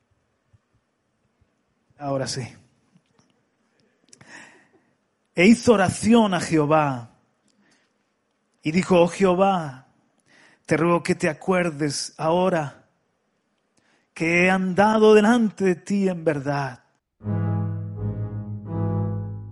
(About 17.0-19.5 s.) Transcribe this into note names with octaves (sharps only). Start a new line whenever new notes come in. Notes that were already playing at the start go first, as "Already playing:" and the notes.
G#2 E3 G#3
A1 G#2 G#3
G#1 G#2 E3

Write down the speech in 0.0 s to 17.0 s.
Ahora sí. E hizo oración a Jehová y dijo, oh Jehová, te ruego que te acuerdes ahora que he andado delante de ti en verdad